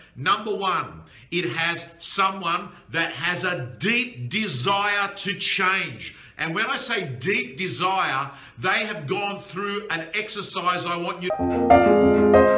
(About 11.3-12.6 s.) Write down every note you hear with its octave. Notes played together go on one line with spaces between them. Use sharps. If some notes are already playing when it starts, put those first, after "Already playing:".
Already playing: D#5 G5
F2
A#3
F2 D5 F5
G#3
F2
G#3
C5 D#5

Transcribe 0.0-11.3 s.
Number one, it has someone that has a deep desire to change. And when I say deep desire, they have gone through an exercise I want you